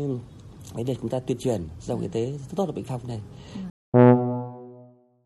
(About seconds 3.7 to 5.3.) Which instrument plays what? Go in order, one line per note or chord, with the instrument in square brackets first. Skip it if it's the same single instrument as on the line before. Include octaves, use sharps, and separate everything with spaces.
[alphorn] B2